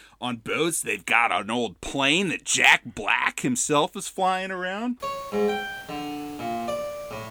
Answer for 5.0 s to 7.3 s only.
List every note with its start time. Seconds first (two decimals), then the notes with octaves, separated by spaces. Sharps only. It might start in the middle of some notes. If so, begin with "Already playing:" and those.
5.03 C#5
5.32 G#2
5.48 G5
5.89 D3
6.39 A#2
6.68 D5
7.11 A2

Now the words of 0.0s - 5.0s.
on boats. They've got an old plane that jack black himself is flying around.